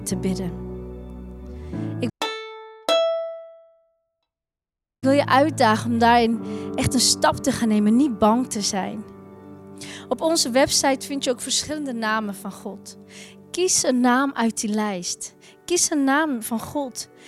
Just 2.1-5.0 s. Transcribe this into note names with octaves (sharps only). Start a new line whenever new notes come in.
A4
E5